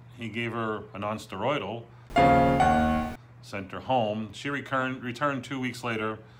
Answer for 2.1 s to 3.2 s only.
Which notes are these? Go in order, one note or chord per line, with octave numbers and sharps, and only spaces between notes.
D#2 C#3 F3 F5
D#2 D#3 F#5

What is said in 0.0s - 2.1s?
He gave her a non-steroidal,